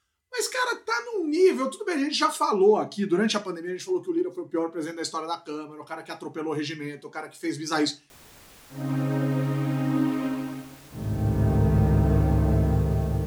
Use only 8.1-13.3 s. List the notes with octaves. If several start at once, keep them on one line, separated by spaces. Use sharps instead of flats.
C#3 C4 D#4
G#1 C#2 A2 C3 D#3 A3